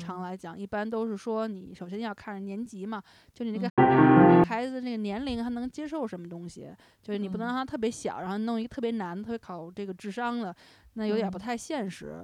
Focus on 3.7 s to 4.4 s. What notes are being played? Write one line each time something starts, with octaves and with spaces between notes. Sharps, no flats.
C3 G4
D#3
F3